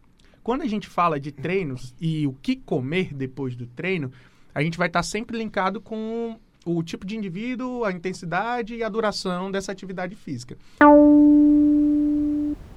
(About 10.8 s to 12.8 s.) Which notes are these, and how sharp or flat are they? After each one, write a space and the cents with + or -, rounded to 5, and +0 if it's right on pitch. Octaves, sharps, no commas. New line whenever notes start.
D4 +10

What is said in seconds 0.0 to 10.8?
Quando a gente fala de treinos e o que comer depois do treino, a gente vai estar tá sempre linkado com o tipo de indivíduo, a intensidade e a duração dessa atividade física.